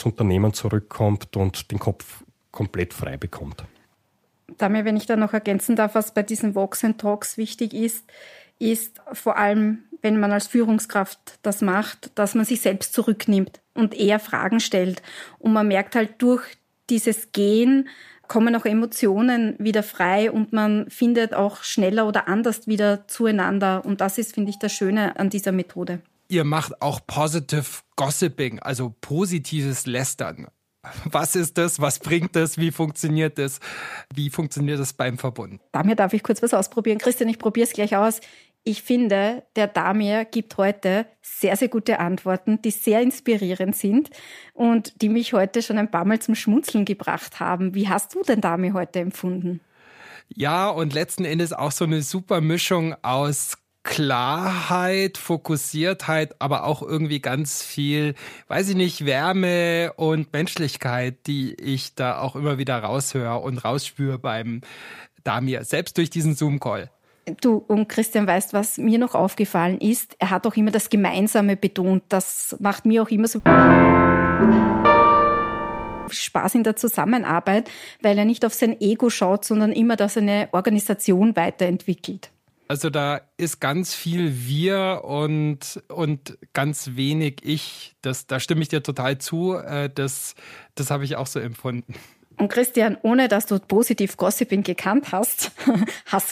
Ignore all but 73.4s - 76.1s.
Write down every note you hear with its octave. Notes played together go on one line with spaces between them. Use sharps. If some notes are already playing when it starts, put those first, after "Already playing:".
F2 C3 E3 E4
A4 C5
A2 G3
A#4 D5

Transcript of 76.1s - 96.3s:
viel Spaß in der Zusammenarbeit, weil er nicht auf sein Ego schaut, sondern immer, dass er eine Organisation weiterentwickelt. Also da ist ganz viel wir und, und ganz wenig ich. Das, da stimme ich dir total zu. Äh, das, das habe ich auch so empfunden. Und Christian, ohne dass du positiv Gossiping gekannt hast, hast